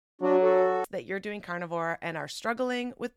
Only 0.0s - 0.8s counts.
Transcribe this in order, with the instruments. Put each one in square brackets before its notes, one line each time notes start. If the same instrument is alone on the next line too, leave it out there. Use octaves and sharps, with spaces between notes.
[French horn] F#3 [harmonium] D4 F#4
[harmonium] F#4 A4